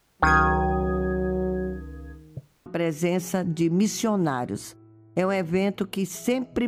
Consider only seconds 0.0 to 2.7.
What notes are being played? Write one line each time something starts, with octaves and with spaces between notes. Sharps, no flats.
C#2 D#3 F#3 D#6 G#6